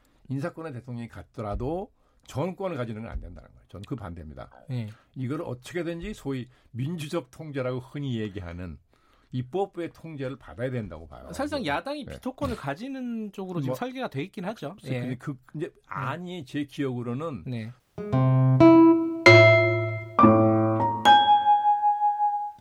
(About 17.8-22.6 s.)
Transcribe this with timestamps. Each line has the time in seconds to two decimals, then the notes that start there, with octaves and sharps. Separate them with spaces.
17.98 G#3
18.13 C3
18.60 E4
19.26 A2 F4 E5 C7
20.19 A2 D6
20.80 A#5
21.05 G#5 G6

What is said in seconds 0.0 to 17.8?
인사권을 대통령이 갖더라도 정권을 가지는 건 안 된다는 거예요. 저는 그 반대입니다. 예. 이걸 어떻게든지 소위 민주적 통제라고 흔히 얘기하는 입법부의 통제를 받아야 된다고 봐요. 사실상 야당이 네. 비토권을 가지는 쪽으로 지금 뭐, 설계가 돼 있긴 하죠. 근데 그 이제 안이 제 기억으로는 네.